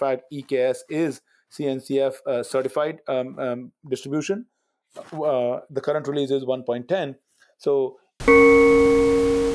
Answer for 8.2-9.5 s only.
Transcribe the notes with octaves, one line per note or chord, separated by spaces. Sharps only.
C#4 A#4 C#6 B6 C#7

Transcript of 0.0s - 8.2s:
fact, EKS is CNCF uh, certified um, um distribution uh, the current release is 1.10. So